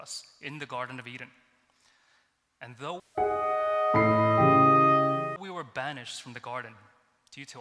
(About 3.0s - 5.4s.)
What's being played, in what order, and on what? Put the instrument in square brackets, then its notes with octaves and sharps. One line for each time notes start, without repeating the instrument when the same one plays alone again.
[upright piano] G#4 F#5 [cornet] D#5
[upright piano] A2 B5 C7
C#3 E3 G4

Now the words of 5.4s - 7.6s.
we were banished from the garden due to